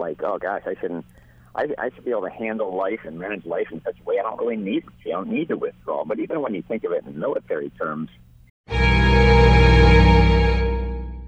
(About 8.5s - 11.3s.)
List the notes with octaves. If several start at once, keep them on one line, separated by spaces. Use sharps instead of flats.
B1 G2 E3 A#4 G#5 C#7